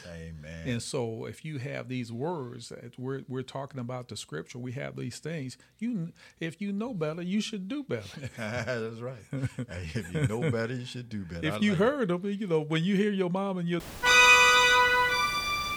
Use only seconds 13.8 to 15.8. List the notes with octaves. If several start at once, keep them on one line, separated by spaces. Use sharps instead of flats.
B4 B5 D6 D#6
D6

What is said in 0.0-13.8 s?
Amen. And so, if you have these words, that we're we're talking about the scripture. We have these things. You, if you know better, you should do better. That's right. If you know better, you should do better. I if you like heard them, you know when you hear your mom and your